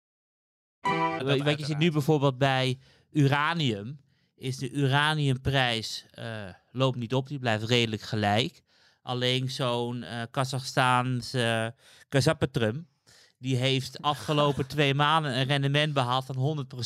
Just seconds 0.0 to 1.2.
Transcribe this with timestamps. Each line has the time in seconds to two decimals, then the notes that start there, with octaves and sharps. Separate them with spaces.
0.85 E3 G4 B5